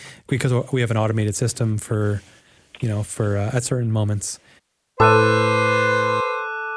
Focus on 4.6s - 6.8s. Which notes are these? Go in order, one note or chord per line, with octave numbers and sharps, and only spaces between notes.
A2 A4 B4 C5 D6 F#6 D#7